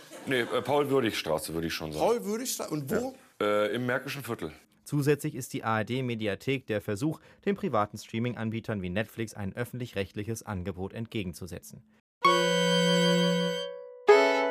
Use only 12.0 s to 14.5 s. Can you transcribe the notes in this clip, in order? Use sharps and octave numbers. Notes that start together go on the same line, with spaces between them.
F3 B4 C#5 C#6 G6
C#4 G#4 A4 B4 E5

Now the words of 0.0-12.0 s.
Nee, äh, Paul-Würdig-Straße würde ich schon sagen. Paul-Würdig-Straße? Und wo? Ja. Äh, Im Märkischen Viertel. Zusätzlich ist die ARD-Mediathek der Versuch, den privaten Streaming-Anbietern wie Netflix ein öffentlich-rechtliches Angebot entgegenzusetzen.